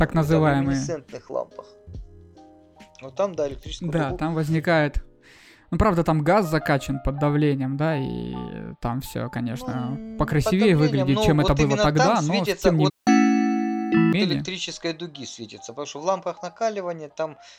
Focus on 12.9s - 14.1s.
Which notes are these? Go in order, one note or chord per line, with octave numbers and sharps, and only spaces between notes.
A3 C#4 E4 F#5
E3 A3 E4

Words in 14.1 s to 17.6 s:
менее. электрической дуги светится, потому что в лампах накаливания там